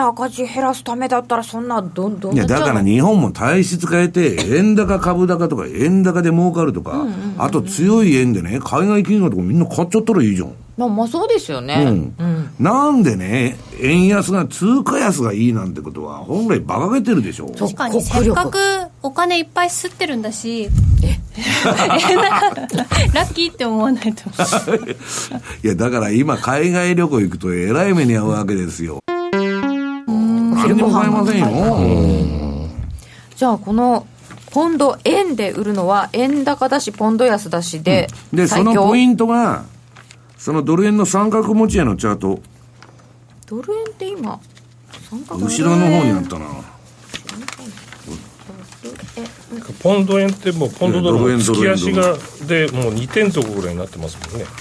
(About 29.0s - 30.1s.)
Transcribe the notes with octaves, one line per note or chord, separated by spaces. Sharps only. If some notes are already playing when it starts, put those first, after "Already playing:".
F4
G3
C#4